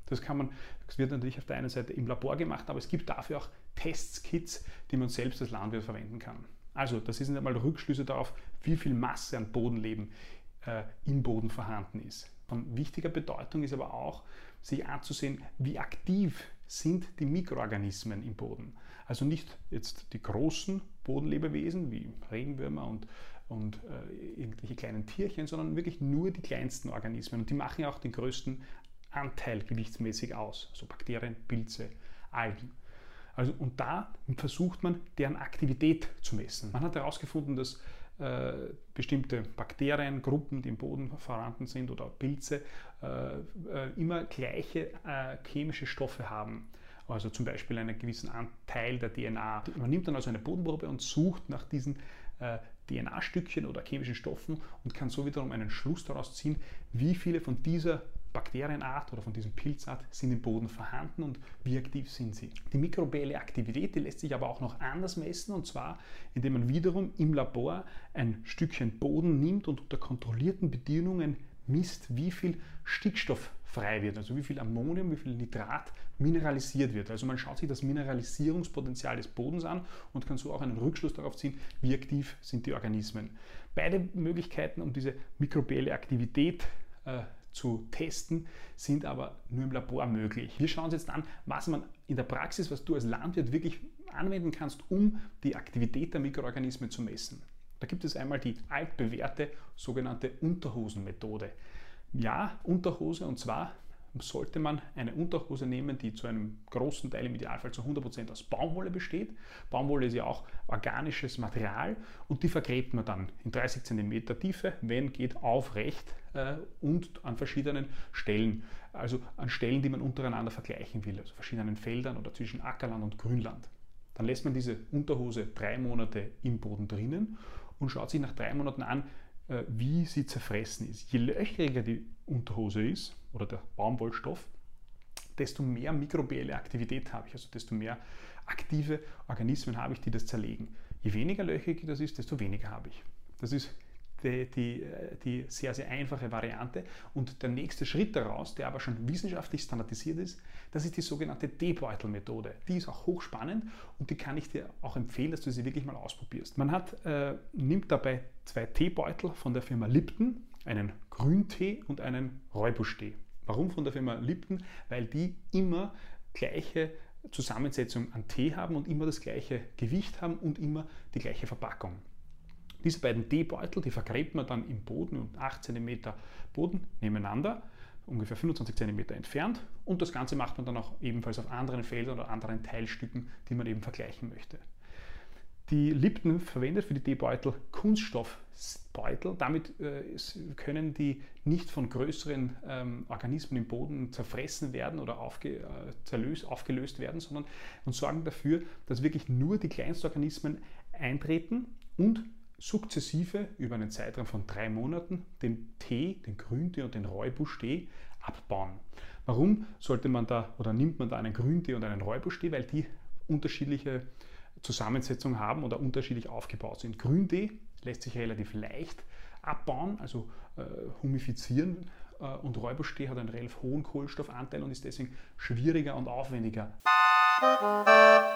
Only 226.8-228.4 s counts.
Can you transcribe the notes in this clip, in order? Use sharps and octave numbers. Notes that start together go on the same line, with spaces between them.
F#5 A5 C6 D#6
C4 D#5
G#3
A3 D5 G5 E6